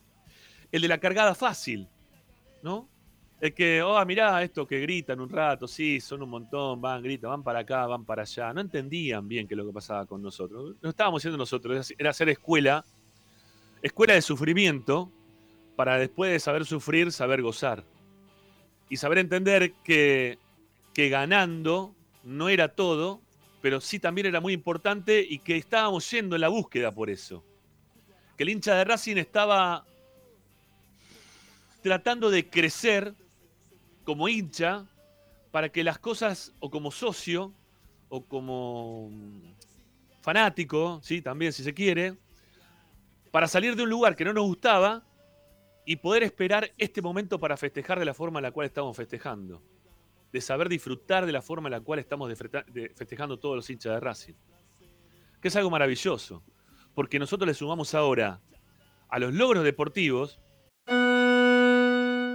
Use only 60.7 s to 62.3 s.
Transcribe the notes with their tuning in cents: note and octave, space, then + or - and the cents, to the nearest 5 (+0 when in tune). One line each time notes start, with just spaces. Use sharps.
B3 +0 F#5 +0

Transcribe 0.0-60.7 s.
el de la cargada fácil, ¿no? El que, oh, mirá esto que gritan un rato, sí, son un montón, van, gritan, van para acá, van para allá. No entendían bien qué es lo que pasaba con nosotros. No estábamos haciendo nosotros, era hacer escuela, escuela de sufrimiento, para después de saber sufrir, saber gozar. Y saber entender que, que ganando no era todo, pero sí también era muy importante y que estábamos yendo en la búsqueda por eso. Que el hincha de Racing estaba tratando de crecer como hincha para que las cosas, o como socio, o como mm, fanático, ¿sí? también si se quiere, para salir de un lugar que no nos gustaba y poder esperar este momento para festejar de la forma en la cual estamos festejando. De saber disfrutar de la forma en la cual estamos festejando todos los hinchas de Racing. Que es algo maravilloso. Porque nosotros le sumamos ahora a los logros deportivos,